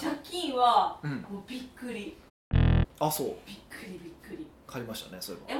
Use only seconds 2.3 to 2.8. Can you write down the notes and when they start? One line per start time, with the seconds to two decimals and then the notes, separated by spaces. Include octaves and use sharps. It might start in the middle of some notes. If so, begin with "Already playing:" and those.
2.53 E1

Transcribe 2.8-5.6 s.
あそう。びっくりびっくり。借りましたねそういえば。